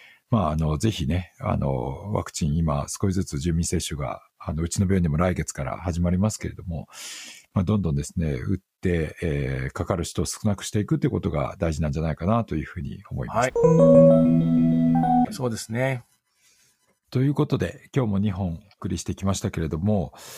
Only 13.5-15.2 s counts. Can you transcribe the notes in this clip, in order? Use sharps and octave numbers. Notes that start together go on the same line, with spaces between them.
A#4
E3 B4
B3 C#5
E3 C#5
B3 E5
E3
B3
E3
B3
E3
G5
B3 F#5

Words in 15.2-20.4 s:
はい、そうですね。ということで、今日も2本お送りしてきましたけれども、